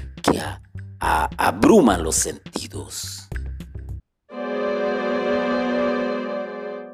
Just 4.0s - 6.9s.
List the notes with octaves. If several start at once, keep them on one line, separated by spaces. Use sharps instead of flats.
F#3 G#3 B3 G#4 C5 D5